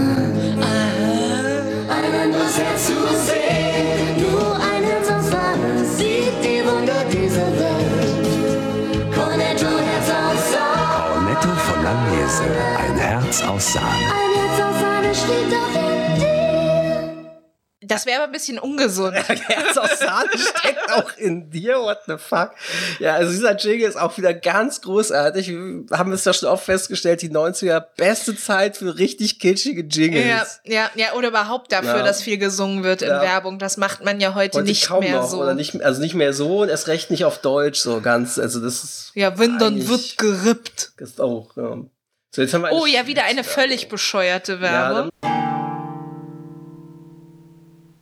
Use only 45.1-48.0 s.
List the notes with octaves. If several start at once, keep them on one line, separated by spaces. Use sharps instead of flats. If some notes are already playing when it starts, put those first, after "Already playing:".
D3 E3 A#3 G5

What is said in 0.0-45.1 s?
ah, ein anderes Herz zu sehen. Herz aus Sahne. Ein Herz aus Sahne steht doch in dir. Das wäre aber ein bisschen ungesund. Herz aus Sahne steckt auch in dir, what the fuck? Ja, also dieser Jingle ist auch wieder ganz großartig. Wir haben es ja schon oft festgestellt, die 90er, beste Zeit für richtig kitschige Jingles. Ja, ja, ja, oder überhaupt dafür, Ja. dass viel gesungen wird in Ja. Werbung. Das macht man ja heute, Heute nicht kaum mehr noch, so. Oder nicht, also nicht mehr so und erst recht nicht auf Deutsch so ganz. Also das ist, ja, wenn dann wird gerippt. ist auch. Ja. So, jetzt haben wir eine Oh ja, wieder eine völlig bescheuerte Ja, dann Werbung.